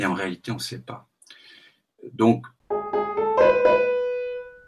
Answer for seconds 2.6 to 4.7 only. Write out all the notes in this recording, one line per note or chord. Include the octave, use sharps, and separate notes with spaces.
G#4
G#4
A4
C5
B4
B4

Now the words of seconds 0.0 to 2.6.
en réalité, on ne sait pas. Donc,